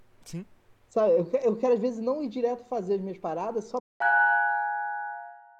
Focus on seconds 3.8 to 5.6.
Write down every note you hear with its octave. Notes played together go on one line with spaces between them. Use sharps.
F5 G#5 A#5 F#6 G#6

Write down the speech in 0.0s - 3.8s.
Sim. Sabe, eu, que- eu quero às vezes não ir direto fazer as minhas paradas só